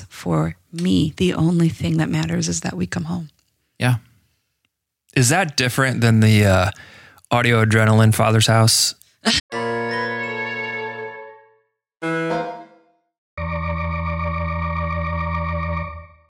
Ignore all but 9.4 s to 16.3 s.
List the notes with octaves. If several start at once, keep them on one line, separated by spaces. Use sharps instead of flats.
A#2 C#5 B5 A6 B6
B4 A6 A#6 G7
A4 E7
E3
A#3 C5 F5
E2 D5 A#5 C#6 D6